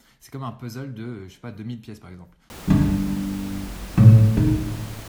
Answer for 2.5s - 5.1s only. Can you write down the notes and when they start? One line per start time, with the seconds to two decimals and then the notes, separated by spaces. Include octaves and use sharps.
2.68 G1 D4
3.98 A2
4.37 D#4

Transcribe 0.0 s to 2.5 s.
C'est comme un puzzle de, je sais pas, 2000 pièces par exemple.